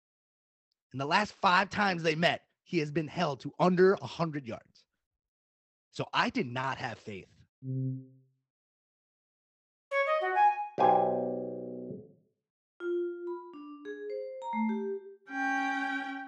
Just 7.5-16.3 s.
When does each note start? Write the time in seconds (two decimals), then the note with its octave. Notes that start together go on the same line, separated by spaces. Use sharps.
7.63 C3
9.91 C#5
10.06 D#5
10.21 F#4
10.35 G#5
10.78 B1 G4 C5 G#5
12.80 F4
13.27 B5
13.54 D4
13.85 G#4
14.10 C5
14.42 A#5
14.53 A3
14.69 G4
15.30 C#4 G5